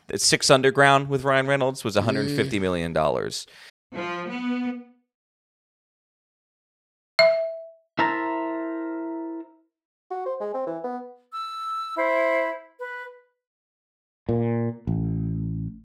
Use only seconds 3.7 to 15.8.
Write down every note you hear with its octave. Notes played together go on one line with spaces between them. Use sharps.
F3
B3
E5
E4 A#4 C5 E5 A5 A#5
F#4
C5
G#3
C4
E3
B3
E6
E4 C5
B4
A#2
A1